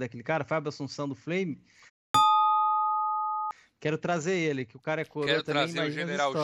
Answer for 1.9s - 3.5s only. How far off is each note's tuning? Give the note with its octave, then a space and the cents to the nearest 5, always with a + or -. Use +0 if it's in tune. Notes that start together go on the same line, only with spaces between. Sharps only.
A5 -40 D#6 +0